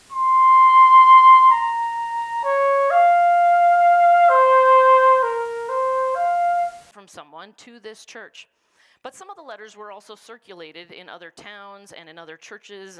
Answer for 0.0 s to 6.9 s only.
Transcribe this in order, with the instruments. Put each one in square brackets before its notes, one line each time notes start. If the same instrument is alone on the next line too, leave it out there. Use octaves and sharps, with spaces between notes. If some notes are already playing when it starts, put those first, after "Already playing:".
[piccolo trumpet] C6
A#5
C#5
F5
C5
A#4
C5
F5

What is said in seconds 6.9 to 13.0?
from someone to this church. But some of the letters were also circulated in other towns and in other churches